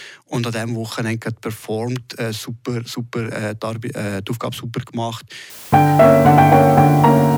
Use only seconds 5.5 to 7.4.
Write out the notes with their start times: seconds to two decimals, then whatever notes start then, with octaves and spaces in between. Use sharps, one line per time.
5.72 D3 G5
5.99 A#3 C#4 E5
6.25 D3 F#5
6.38 G5
6.51 A#3 C#4 G5
6.77 D3 G5
7.04 A#3 C#4 A#5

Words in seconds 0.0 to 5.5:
Und an diesem Wochenende performt, äh, super, super, äh, die, äh, die Aufgabe super gemacht.